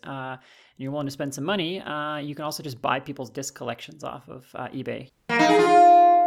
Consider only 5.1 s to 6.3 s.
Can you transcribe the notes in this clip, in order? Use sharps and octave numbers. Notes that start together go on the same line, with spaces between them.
A#3
D#4
G#4
F4